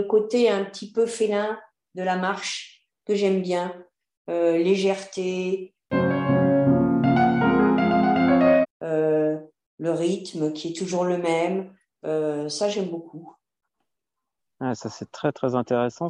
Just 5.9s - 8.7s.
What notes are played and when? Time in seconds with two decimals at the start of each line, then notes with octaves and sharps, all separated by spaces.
5.91 C#3 F#3 C#4 C5
6.10 C#5
6.29 C#3 F#3 C#4
6.66 C#3 F3 A#3
7.03 C#3 F3 A#3 F5
7.16 F#5
7.41 F3 G#3 C4 A#4
7.59 G#4
7.78 F3 G#3 C4 F5
7.91 F5
8.03 F#5
8.16 F3 C4 F5
8.28 C#5
8.41 D#5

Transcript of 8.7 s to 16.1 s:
euh, le rythme qui est toujours le même. Euh, ça, j'aime beaucoup. Ah, ça, c'est très, très intéressant.